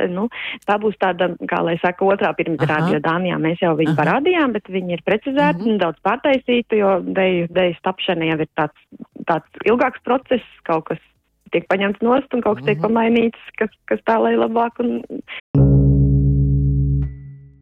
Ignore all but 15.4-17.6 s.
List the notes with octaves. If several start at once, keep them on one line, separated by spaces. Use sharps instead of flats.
C2 C#3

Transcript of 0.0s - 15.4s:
nu, tā būs tāda, kā lai saka, otrā pirmizrāde, jo Dānijā mēs jau viņu Aha. parādījām, bet viņi ir precizēti, uh mhm. -huh. nedaudz pārtaisīti, jo deju, deju tapšana jau ir tāds, tāds ilgāks process, kaut kas tiek paņemts nost un kaut kas tiek mhm. pamainīts, kas, kas tā, lai labāk un,